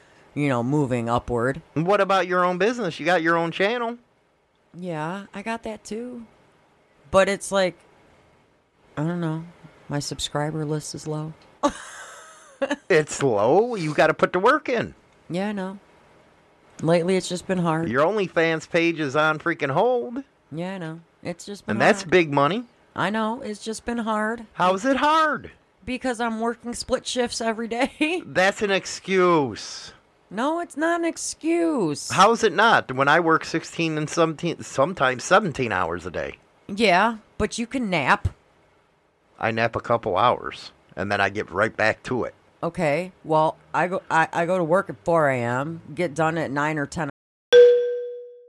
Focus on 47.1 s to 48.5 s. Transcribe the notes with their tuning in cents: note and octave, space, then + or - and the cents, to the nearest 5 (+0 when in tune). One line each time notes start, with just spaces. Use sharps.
B4 -25